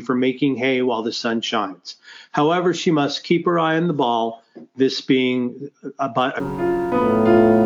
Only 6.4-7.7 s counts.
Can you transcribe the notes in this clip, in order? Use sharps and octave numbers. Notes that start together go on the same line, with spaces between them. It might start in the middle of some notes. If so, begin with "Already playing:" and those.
Already playing: C#3 F#3
F4
A2 B3
F4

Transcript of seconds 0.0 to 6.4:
for making hay while the sun shines. However, she must keep her eye on the ball, this being but